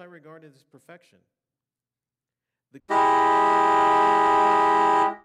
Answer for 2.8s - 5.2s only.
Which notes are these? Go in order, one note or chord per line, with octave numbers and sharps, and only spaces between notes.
G#3 E4 G4 D#5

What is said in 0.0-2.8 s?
regarded as perfection. The